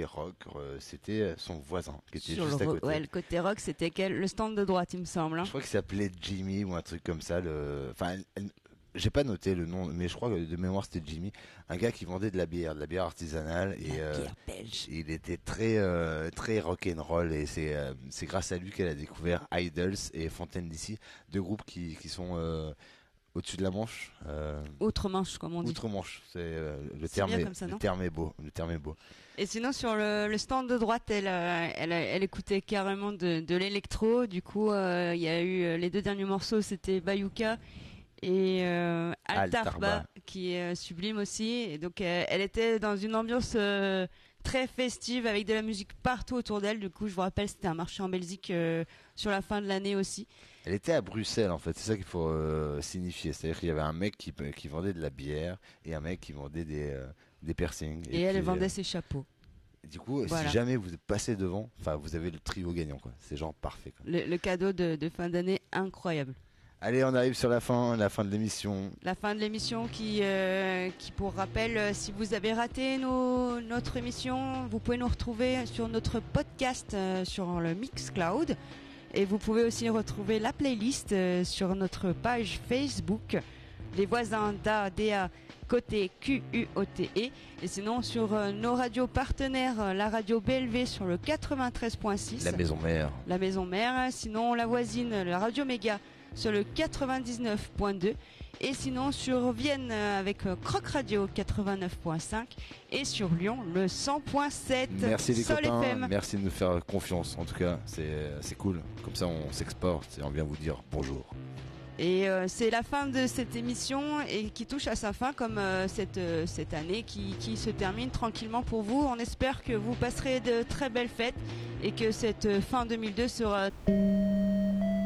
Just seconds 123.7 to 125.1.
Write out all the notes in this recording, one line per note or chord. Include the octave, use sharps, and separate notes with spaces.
G3 D#5
E5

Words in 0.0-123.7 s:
rock, euh, c'était son voisin qui était Sur juste le, à côté. ouais, le côté rock, c'était quel? Le stand de droite, il me semble. hein. Je crois qu'il s'appelait Jimmy ou un truc comme ça. Le... Enfin, elle- elle- j'ai pas noté le nom, mais je crois que de mémoire c'était Jimmy, un gars qui vendait de la bière, de la bière artisanale et euh, il était très euh, très rock and roll et c'est euh, c'est grâce à lui qu'elle a découvert Idols et Fontaine d'ici, deux groupes qui qui sont euh, au-dessus de la Manche. Euh, Outre-Manche, comme on dit. Outre-Manche, c'est euh, le C'est terme est, ça, le terme est beau, le terme est beau. Et sinon, sur le, le stand de droite, elle, elle, elle écoutait carrément de, de l'électro. Du coup, euh, il y a eu les deux derniers morceaux, c'était Bayuka et euh, Altarba, qui est euh, sublime aussi. Et donc, euh, elle était dans une ambiance euh, très festive avec de la musique partout autour d'elle. Du coup, je vous rappelle, c'était un marché en Belgique sur la fin de l'année aussi. Elle était à Bruxelles en fait, c'est ça qu'il faut signifier. C'est-à-dire qu'il y avait un mec qui, qui vendait de la bière et un mec qui vendait des, des piercings. Et, elle puis, vendait ses chapeaux. Du coup, Voilà. si jamais vous passez devant, enfin vous avez le trio gagnant quoi. C'est genre parfait. Quoi. Le, le cadeau de, de fin d'année incroyable. Allez, on arrive sur la fin, la fin de l'émission. la fin de l'émission qui, euh, qui pour rappel, euh, si vous avez raté nos- notre émission, vous pouvez nous retrouver sur notre podcast euh, sur le Mixcloud. Et vous pouvez aussi retrouver la playlist euh, sur notre page Facebook les voisins d'ADA côté Q-U-O-T-E. E. Et sinon, sur euh, nos radios partenaires, la radio BLV sur le 93.6. La maison mère. La maison mère. Sinon, la voisine, la radio Méga sur le 99.2. Et sinon, sur Vienne euh, avec euh, Croc Radio 89.5. Et sur Lyon, le 100.7. Merci les Sol copains, FM. merci de nous faire confiance. En tout cas, c'est c'est cool. Comme ça, on s'exporte et on vient vous dire bonjour. Et euh, c'est la fin de cette émission et qui touche à sa fin comme euh, cette, euh, cette année qui, qui se termine tranquillement pour vous. On espère que vous passerez de très belles fêtes et que cette euh, fin 2002 sera